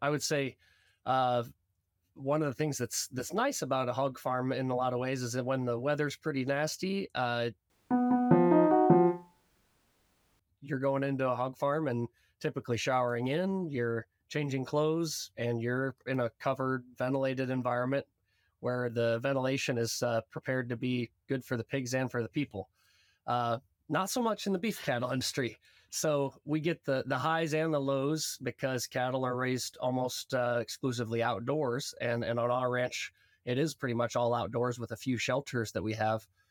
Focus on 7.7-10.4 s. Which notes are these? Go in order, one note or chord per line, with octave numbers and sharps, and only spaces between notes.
B3
B3
F3
D#4
F#4
F3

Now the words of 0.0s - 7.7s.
I would say uh, one of the things that's that's nice about a hog farm in a lot of ways is that when the weather's pretty nasty, uh,